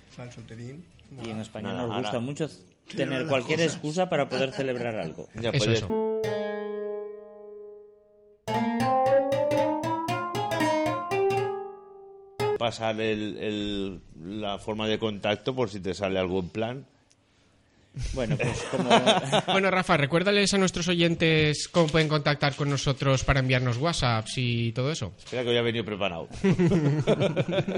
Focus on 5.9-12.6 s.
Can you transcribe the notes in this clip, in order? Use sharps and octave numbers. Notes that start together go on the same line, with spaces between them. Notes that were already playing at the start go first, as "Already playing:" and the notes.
Already playing: A3
G#3
A3
A#3
C4
C#4
D4
D4
D#4
E4
F4
G#4
E4
D#4
F4
G4
G4
G#4
G#4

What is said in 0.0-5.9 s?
San Solterín. Y en España Nada, nos gusta ahora- mucho tener cualquier cosas. excusa para poder celebrar algo. Ya Eso, puedes eso.